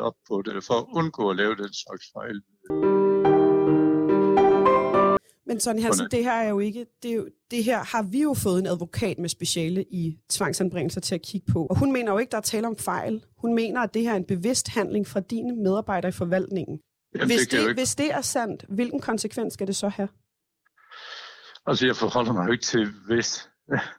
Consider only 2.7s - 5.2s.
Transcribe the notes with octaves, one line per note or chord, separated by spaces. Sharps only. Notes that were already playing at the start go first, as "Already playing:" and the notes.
Already playing: D#3 G4
G3
D#3 G4 G5
D#3
G3
G4 G5
G3
C5 C6
G3 D5 D6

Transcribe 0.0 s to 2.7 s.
op på det, for at undgå at lave den slags fejl.